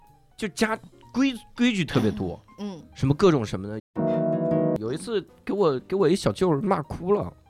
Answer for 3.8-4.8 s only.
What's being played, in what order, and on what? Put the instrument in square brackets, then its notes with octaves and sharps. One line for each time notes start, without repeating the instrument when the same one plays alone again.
[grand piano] D#3 F#3 A#3 D#4 [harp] E3
[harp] E3
E3
[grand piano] D#3 F#3 A#3 D#4 [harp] G#3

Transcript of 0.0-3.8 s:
就家规规矩特别多，嗯什么各种什么的。